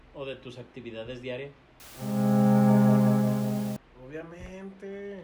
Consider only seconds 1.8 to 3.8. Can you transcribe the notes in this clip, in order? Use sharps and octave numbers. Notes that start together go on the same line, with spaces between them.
C3 G#3